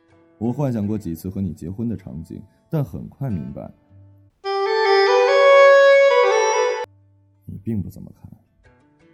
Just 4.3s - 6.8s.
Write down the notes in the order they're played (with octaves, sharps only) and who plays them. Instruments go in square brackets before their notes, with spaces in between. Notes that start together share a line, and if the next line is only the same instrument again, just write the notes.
[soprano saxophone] G4
A4
G4
B4
C#5
B4
G4
A4
B4